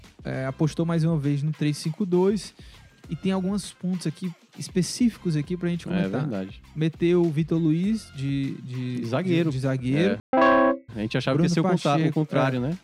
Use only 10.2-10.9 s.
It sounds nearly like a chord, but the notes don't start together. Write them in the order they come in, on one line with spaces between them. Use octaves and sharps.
C4 E4 C#5 C5